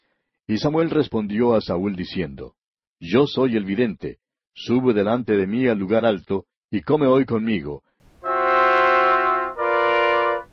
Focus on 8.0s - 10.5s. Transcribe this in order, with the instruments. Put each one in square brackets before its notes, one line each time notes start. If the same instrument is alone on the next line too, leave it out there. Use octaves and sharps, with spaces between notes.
[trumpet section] C4 F4 F#4 C5 E5
F4 A#4 B4 D5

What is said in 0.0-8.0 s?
Y Samuel respondió a Saúl diciendo, Yo soy el vidente, sube delante de mí al lugar alto, y come hoy conmigo,